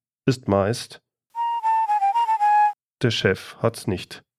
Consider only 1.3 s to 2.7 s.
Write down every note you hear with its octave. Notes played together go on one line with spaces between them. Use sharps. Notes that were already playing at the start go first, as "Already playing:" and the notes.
A#5
A5
G#5
G5
A#5
A5
G#5